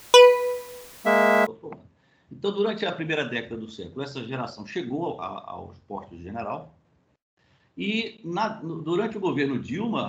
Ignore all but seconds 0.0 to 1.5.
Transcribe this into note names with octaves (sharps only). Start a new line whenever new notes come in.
B4
G#3 A#3 E5